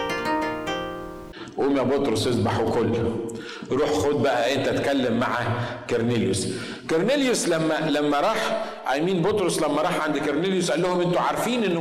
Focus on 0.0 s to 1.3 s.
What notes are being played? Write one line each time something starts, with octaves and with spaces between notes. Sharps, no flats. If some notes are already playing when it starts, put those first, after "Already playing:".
Already playing: F3 D4 G4 A#4
F4
A#3
D#4
A#2 F4
F3 G4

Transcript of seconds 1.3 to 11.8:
قوم يا بطرس اذبح وكل. روح خد بقى أنت تتكلم مع كرنيليوس كرنيليوس لما لما راح ايمين بطرس لما راح عند كرنيليوس قال لهم أنتوا عارفين إنه